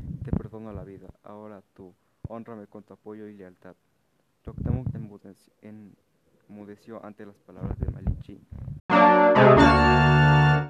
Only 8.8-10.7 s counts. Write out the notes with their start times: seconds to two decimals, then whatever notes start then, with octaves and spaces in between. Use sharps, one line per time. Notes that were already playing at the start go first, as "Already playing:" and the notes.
8.90 F#3 A#3 D4
9.35 C3 G#3 A3
9.56 D2 A#3 F#4 A5 F6